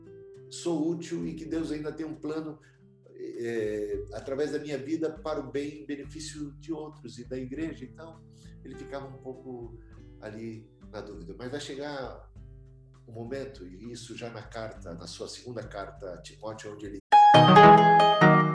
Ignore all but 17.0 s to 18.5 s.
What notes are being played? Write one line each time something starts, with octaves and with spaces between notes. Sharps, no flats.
G#5
B2 D#3 D#5
D#3 F#3
G#4
E3 G#3
G#4
D#5
D#3 F#3 A#3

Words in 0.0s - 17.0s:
sou útil e que Deus ainda tem um plano é, através da minha vida para o bem e benefício de outros e da igreja. Então, ele ficava um pouco ali na dúvida. Mas vai chegar um momento, e isso já na carta, na sua segunda carta a Timóteo, onde ele